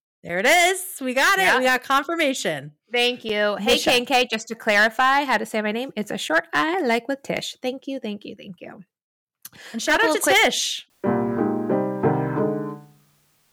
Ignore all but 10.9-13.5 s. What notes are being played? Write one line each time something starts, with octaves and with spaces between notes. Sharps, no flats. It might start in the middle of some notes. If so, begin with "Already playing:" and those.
C2 A#2 G3
A#2 G#3 D#4 G4
C3 G3 C4 D#4 G4
C2 C3 D#3 G3
D3 G#3 D#4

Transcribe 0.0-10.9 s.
There it is. We got it. Yeah. We got confirmation. Thank you. Hey. K and K, just to clarify how to say my name, it's a short I like with Tish. Thank you, thank you, thank you. And shout out to quick- Tish.